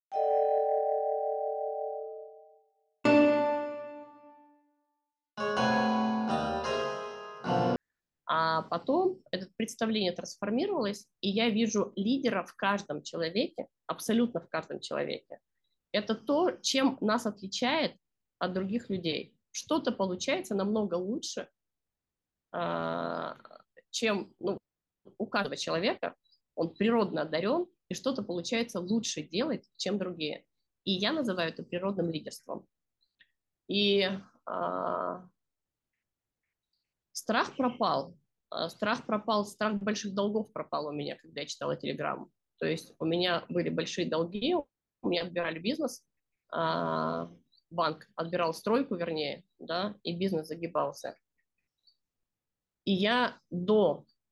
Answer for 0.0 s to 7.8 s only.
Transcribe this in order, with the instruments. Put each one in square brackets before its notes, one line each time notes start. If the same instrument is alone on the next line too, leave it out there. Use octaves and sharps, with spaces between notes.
[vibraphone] A4 D5 D#5 F#5 G5
[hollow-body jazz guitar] D4
[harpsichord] G#3 C#5
A2 C3 B4 C#5 F#5 G#5
D#2 G3 D#5 A5
G#4 A#4 C5 D#5 E5 A#5
F#2 B2 D3 F3